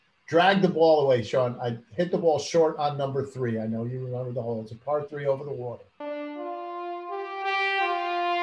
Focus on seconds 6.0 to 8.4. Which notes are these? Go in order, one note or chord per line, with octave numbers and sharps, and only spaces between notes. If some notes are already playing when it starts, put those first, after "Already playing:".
Already playing: D4
F4
G4
G4
F4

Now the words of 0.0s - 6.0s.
dragged the ball away, Sean. I hit the ball short on number three. I know you remember the hole. It's a par three over the water.